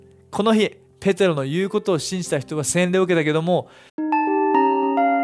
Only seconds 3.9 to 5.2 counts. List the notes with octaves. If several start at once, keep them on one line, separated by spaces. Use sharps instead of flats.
D#4
A5
G4
C#4 A#5
C#4
F5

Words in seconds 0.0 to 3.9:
この日ペテロの言うことを信じた人は洗礼を受けたけども